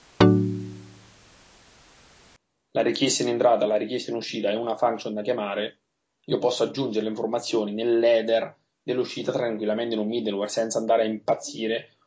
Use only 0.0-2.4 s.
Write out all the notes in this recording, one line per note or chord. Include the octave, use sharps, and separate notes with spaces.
A2 F#3 A3 D4 F#4